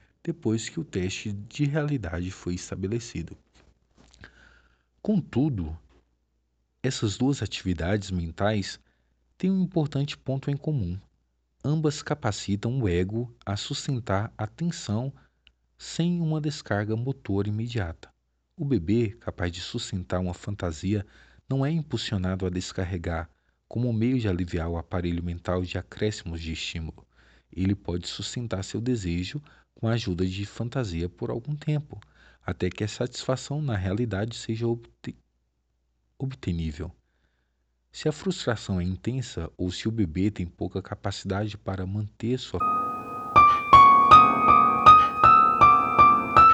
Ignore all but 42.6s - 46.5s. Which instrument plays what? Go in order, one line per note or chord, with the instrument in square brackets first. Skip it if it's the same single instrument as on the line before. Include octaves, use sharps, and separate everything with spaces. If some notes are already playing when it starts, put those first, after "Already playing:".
Already playing: [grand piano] D#6
D6
C#6
D#6
D6
D#6
E6
D6
D6
E6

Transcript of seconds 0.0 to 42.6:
depois que o teste de realidade foi estabelecido. Contudo, essas duas atividades mentais têm um importante ponto em comum. Ambas capacitam o ego a sustentar a tensão sem uma descarga motor imediata. O bebê, capaz de sustentar uma fantasia, não é impulsionado a descarregar como meio de aliviar o aparelho mental de acréscimos de estímulo. Ele pode sustentar seu desejo com a ajuda de fantasia por algum tempo, até que a satisfação na realidade seja obtenível. Se a frustração é intensa ou se o bebê tem pouca capacidade para manter sua